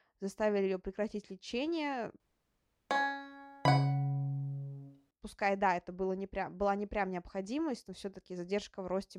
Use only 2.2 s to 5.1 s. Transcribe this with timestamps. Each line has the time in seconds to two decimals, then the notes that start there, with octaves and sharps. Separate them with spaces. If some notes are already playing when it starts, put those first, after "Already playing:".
2.91 C#4
3.65 C#3 F#5 B5